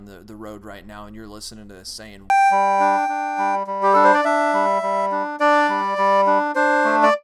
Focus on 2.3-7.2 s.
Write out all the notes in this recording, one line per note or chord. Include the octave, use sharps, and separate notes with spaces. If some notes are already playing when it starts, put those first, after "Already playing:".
Already playing: G5
G3
D4
D4
G3
G3
G4
D4 A4
C5
D5
D4 E5
G3
G3
D4
D4 D5
G3
G3
D4
D4 C5
A3
D5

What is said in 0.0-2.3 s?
the, the road right now and you're listening to this saying,